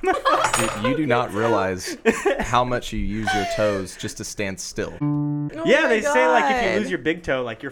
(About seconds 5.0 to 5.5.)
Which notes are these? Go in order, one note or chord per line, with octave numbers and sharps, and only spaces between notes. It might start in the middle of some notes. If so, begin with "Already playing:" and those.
Already playing: D3